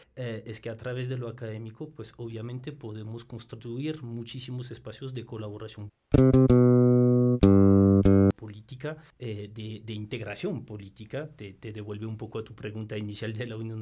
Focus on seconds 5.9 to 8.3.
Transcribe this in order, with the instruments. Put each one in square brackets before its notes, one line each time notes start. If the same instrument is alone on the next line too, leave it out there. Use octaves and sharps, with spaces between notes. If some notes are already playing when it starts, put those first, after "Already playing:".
[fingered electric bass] D3
C3
C3
B2
G2
G2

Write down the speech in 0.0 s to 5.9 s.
eh, es que a través de lo académico, pues obviamente podemos construir muchísimos espacios de colaboración